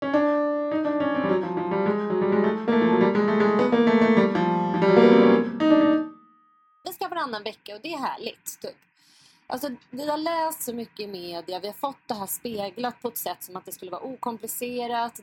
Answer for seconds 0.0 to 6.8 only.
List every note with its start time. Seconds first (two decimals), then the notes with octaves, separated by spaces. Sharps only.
0.02 C#4
0.13 D4
0.71 D#4
0.85 D4
1.00 C#4
1.15 C4
1.24 G3
1.29 F#3
1.43 F3
1.57 F3
1.71 G3
1.86 G#3
2.10 F#3
2.21 G3
2.32 G#3
2.44 A3
2.68 A#3
2.72 A3
2.81 F3
2.92 F#3
3.01 G3
3.15 G#3
3.28 A3
3.40 G#3
3.59 B3
3.72 A#3
3.87 A3
4.01 A3
4.17 G3
4.35 F3
4.74 F3
4.82 G3
4.88 F#3
4.97 A#3
5.02 B3
5.12 C4
5.22 C#4
5.60 D#4
5.70 D4
5.81 D#4